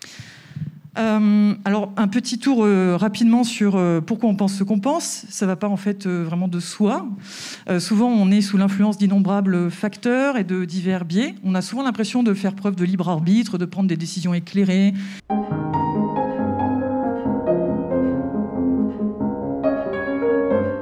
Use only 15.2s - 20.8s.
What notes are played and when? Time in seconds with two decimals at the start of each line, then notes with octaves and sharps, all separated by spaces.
15.30 G#3 G5
15.51 D#3
15.73 D#3 A#5
15.94 G#3
16.16 C4 G#5
16.39 G2
16.59 G#1 G#5
16.81 C4
17.03 A#3
17.25 C#2
17.47 F3 D#5
17.68 C#2
17.90 F2 C5
18.12 C#3
18.34 G#3
18.55 F2
18.77 G#3
18.98 G#3
19.20 C#2
19.42 C#3
19.64 C#4 D#5
19.86 G3
19.93 C#5
20.07 C#4
20.22 A#4
20.29 C#4
20.50 G2 C5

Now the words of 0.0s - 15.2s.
Euh, alors un petit tour euh, rapidement sur pourquoi on pense ce qu'on pense. Ça ne va pas en fait vraiment de soi. souvent on est sous l'influence d'innombrables facteurs et de divers biais. On a souvent l'impression de faire preuve de libre arbitre, de prendre des décisions éclairées,